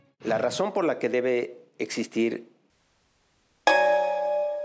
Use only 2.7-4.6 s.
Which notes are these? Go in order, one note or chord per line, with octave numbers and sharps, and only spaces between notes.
F#3 D5 G#5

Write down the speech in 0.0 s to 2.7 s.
La razón por la que debe existir